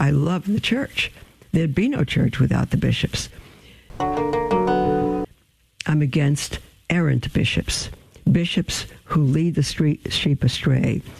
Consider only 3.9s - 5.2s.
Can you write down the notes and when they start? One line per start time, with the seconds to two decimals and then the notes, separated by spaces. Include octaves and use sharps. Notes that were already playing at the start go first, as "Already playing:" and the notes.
4.00 D3 F#3
4.17 D3 A#3
4.33 D3 A#3
4.51 F#3 A#3
4.67 D3 B3
4.85 D3
5.01 D3